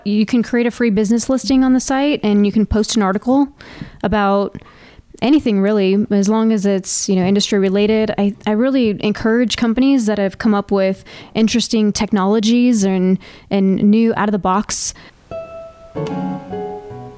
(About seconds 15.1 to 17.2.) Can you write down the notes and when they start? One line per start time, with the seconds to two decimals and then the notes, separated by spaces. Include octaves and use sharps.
15.31 E5
15.95 D3 D#3 F3 A#3 A4 C#5
16.09 F#3 C4 C#4 G#5
16.50 G#4 D#5 F#5
16.90 B2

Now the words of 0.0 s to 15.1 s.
you can create a free business listing on the site, and you can post an article about anything really, as long as it's you know industry related. I I really encourage companies that have come up with interesting technologies and and new out of the box